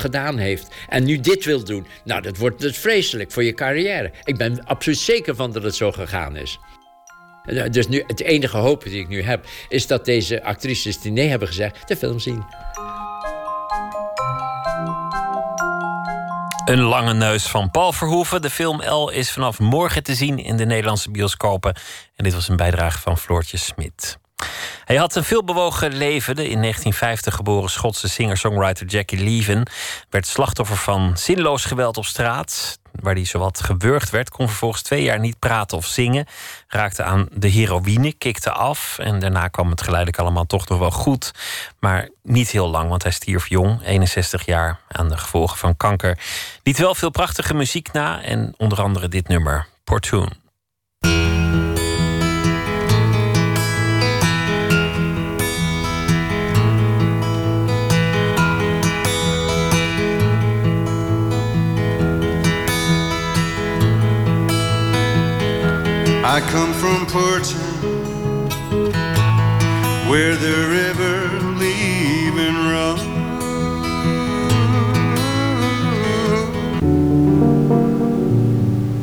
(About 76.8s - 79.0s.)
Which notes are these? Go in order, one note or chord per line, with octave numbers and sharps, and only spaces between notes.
E2 D3 F#3
D3
E3 G3
A#3
E3 G3 A#3
A#3
D3 F#3
A#2
G2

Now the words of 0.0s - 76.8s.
gedaan heeft en nu dit wil doen? Nou, dat wordt dus vreselijk voor je carrière. Ik ben absoluut zeker van dat het zo gegaan is. Dus nu, het enige hoop die ik nu heb, is dat deze actrices die nee hebben gezegd, de film zien. Een lange neus van Paul Verhoeven. De film L is vanaf morgen te zien in de Nederlandse bioscopen. En dit was een bijdrage van Floortje Smit. Hij had een veelbewogen leven. De in 1950 geboren Schotse singer-songwriter Jackie Leven werd slachtoffer van zinloos geweld op straat. Waar hij zowat gewurgd werd, kon vervolgens twee jaar niet praten of zingen. Raakte aan de heroïne, kikte af. En daarna kwam het geleidelijk allemaal toch nog wel goed. Maar niet heel lang, want hij stierf jong, 61 jaar, aan de gevolgen van kanker. Liet wel veel prachtige muziek na en onder andere dit nummer, Portune. I come from Portland, where the river leaving runs.